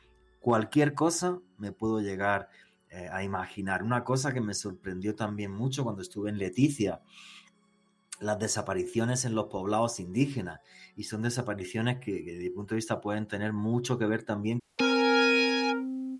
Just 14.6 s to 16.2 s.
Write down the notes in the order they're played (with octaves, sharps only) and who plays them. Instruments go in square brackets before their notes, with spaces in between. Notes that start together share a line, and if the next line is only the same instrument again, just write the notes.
[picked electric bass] C4 [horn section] A#4 [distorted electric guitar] G#5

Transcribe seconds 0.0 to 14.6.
Cualquier cosa me puedo llegar eh, a imaginar. Una cosa que me sorprendió también mucho cuando estuve en Leticia, las desapariciones en los poblados indígenas. Y son desapariciones que, desde mi punto de vista pueden tener mucho que ver también